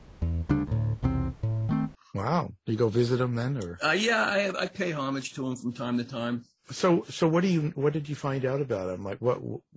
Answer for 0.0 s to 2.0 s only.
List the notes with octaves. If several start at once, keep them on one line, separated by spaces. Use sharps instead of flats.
E2
D2 C#3 G3 D4
D2 A2
B1 E2 C3 C4
A2
D#3 A3 C4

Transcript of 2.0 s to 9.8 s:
Wow! Do you go visit him then, or? Uh, yeah, I, I pay homage to him from time to time. So, so what do you? What did you find out about him? Like, what